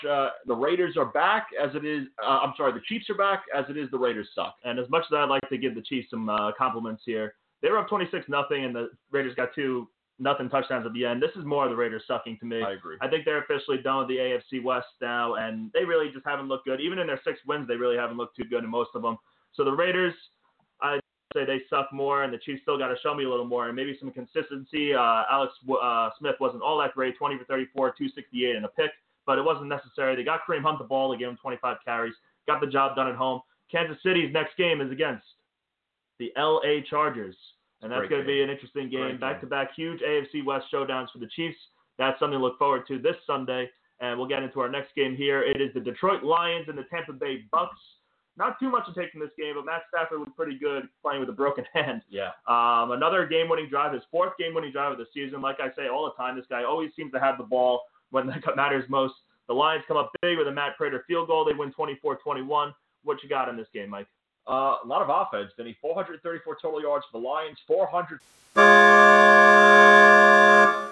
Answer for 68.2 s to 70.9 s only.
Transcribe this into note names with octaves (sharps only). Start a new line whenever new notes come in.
G#3 F4 C#5 D6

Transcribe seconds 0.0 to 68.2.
uh, the Raiders are back as it is. Uh, I'm sorry, the Chiefs are back as it is the Raiders suck. And as much as I'd like to give the Chiefs some uh, compliments here, they were up 26 nothing, and the Raiders got two nothing touchdowns at the end. This is more of the Raiders sucking to me. I agree. I think they're officially done with the AFC West now, and they really just haven't looked good. Even in their six wins, they really haven't looked too good in most of them. So the Raiders, say they suck more, and the Chiefs still got to show me a little more and maybe some consistency. Uh, Alex uh, Smith wasn't all that great, 20 for 34, 268 and a pick, but it wasn't necessary. They got Kareem Hunt the ball. They gave him 25 carries, got the job done at home. Kansas City's next game is against the LA Chargers. And that's going to be an interesting game. game. Back to back huge AFC West showdowns for the Chiefs. That's something to look forward to this Sunday. And we'll get into our next game here. It is the Detroit Lions and the Tampa Bay Bucks. Not too much to take from this game, but Matt Stafford looked pretty good playing with a broken hand. Yeah. Um, another game-winning drive, his fourth game-winning drive of the season. Like I say all the time, this guy always seems to have the ball when it matters most. The Lions come up big with a Matt Prater field goal. They win 24-21. What you got in this game, Mike? Uh, a lot of offense. Then he 434 total yards for the Lions, 400